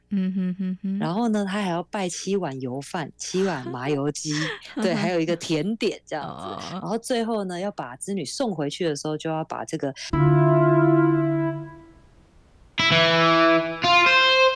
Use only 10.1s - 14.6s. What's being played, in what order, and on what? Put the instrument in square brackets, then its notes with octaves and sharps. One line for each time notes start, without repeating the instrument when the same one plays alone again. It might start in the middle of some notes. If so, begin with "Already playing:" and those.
[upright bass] D3 [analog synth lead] E4 [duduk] F4
[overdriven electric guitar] E4
E3
F4
C5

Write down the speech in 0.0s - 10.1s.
嗯哼哼哼。然后呢，他还要拜七碗油饭、七碗麻油鸡，对，还有一个甜点这样子。然后最后呢，要把织女送回去的时候，就要把这个